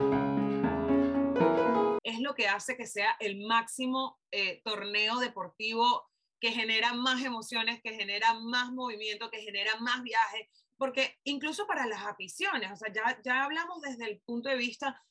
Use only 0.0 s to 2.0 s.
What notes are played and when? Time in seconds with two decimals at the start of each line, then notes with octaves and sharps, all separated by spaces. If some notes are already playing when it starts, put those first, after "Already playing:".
Already playing: C#2 G#4
0.12 C#2
0.37 G#3
0.63 E2
0.88 C#4
1.14 C#4
1.36 B4
1.40 E3 A#4
1.57 B4
1.66 A#3
1.75 G#4